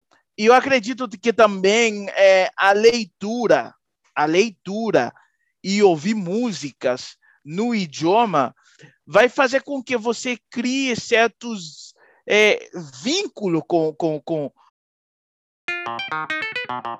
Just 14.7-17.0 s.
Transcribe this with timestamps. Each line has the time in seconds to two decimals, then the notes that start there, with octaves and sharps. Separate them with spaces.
15.68 F4
15.86 A#2
15.99 G5
16.12 D#3
16.30 D#4
16.42 A4
16.56 B4
16.69 B2
16.85 A#2